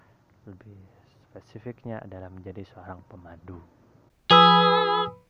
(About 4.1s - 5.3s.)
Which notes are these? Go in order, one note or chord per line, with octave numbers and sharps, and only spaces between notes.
F3 G#4 B4 G#5 B5 D#6 E6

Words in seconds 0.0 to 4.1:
lebih spesifiknya adalah menjadi seorang pemandu.